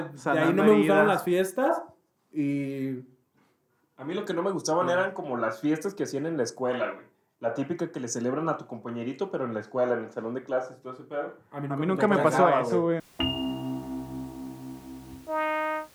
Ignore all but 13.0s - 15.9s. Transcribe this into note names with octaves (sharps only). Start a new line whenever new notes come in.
C2 F7
D#4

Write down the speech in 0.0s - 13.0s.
de ahí no me gustaron las fiestas y A mí lo que no me gustaban eran como las fiestas que hacían en la escuela, güey. La típica que le celebran a tu compañerito, pero en la escuela, en el salón de clases, todo ese pedo. A mí nunca me pasó nada, eso, güey.